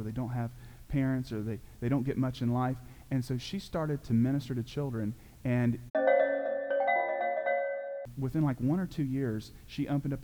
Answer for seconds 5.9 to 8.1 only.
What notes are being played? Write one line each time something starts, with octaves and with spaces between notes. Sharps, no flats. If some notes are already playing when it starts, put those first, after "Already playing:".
C#4 G#4 C5 D#5
C#5 F5
D#5
D#5
C#5
G5
F5
F4 A#4 C#5 D#5
D#5
C#5 F5
D#5
C#5 F5